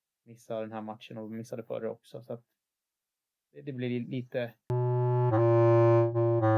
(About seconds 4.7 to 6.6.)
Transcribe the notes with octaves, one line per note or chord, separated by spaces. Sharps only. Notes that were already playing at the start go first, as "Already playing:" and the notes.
Already playing: B2
A2
A#2
A#2
A2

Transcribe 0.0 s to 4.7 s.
missar den här matchen och missade förra också. Så att det, det blir lite,